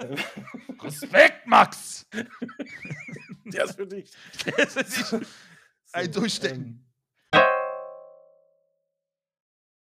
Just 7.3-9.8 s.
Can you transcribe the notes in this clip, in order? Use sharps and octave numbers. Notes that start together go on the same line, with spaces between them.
C5 C#5 D#5 E5 F#5 G5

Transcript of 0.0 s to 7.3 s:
Respekt, Max! Der ist für dich. Das ist nicht ein So, Durchstecken. ähm,